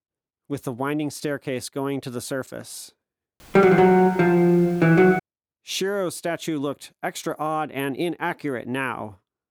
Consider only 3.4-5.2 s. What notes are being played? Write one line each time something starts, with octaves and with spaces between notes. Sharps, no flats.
G3
F#3
F3
F#3
F3
E3
F#3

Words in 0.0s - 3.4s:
with the winding staircase going to the surface.